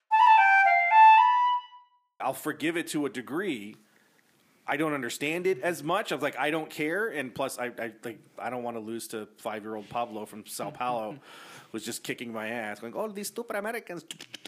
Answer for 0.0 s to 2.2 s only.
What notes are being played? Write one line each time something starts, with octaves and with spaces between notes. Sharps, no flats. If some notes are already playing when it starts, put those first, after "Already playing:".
A5
B5
A5
G5
F5
A5
B5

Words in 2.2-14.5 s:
I'll forgive it to a degree. I don't understand it as much. I was like, I don't care, and plus, I I, like, I don't want to lose to five year old Pablo from Sao Paulo, was just kicking my ass, going, "Oh, these stupid Americans."